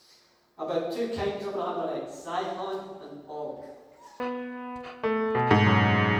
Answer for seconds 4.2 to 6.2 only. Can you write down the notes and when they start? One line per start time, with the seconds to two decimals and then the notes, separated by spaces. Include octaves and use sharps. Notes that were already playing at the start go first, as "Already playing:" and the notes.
Already playing: B3
5.03 A3
5.35 B2
5.51 G#2
5.66 F#2